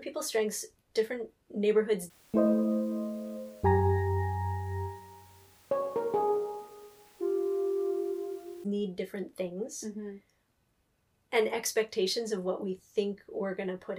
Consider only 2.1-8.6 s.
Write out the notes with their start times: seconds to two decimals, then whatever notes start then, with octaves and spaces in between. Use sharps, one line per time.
2.34 A3 E4 C5 D#5
3.63 F#2 G4 G#5 A#5 A#6
5.71 C#5
5.96 A#4
6.14 G#4
7.21 F4 G4